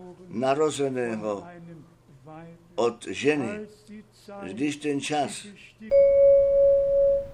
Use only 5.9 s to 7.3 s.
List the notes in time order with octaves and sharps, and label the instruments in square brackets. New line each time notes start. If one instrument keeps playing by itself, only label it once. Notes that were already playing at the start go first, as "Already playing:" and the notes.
[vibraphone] C#5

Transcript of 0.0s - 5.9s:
narozeného od ženy, když ten čas,